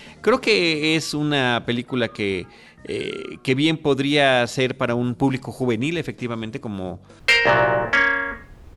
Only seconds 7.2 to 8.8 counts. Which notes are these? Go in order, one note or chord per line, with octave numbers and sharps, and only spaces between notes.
A#4 C5
C2 A#2 F#3
A#3 C#4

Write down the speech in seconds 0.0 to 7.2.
creo que es una película que, que bien podría ser para un público juvenil, efectivamente, como,